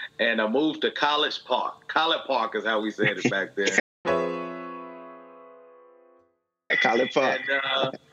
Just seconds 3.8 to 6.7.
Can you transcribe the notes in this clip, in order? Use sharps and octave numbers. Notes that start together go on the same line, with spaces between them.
F3 C4 G#4 B4 C#5 E5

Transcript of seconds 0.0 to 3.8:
and I moved to College Park. College Park is how we said it back then.